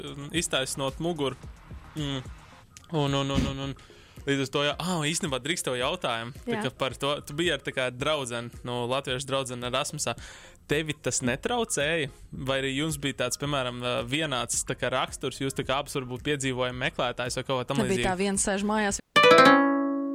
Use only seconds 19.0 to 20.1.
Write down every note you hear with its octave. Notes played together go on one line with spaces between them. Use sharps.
D5
B4
E4
C4
C#4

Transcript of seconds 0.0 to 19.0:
iztaisnot muguru. Mm. Un, un, un, un, un līdz ar to, jā, ah, īstenībā drīkst tev jautājumu. Par to, tu biji ar tā kā draudzeni, no latviešu draudzeni Erasmusā. Tevi tas netraucēja, vai arī jums bija tāds, piemēram, vienāds tā kā raksturs, jūs tā kā abas varbūt piedzīvojam meklētājs vai kaut kā tam Tā bija tā viena sēž mājās,